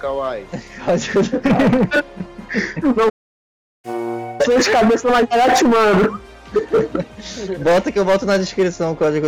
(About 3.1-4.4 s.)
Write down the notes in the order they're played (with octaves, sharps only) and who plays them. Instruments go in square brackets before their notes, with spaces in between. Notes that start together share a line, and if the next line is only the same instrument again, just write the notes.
[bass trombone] A#2 [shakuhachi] F#5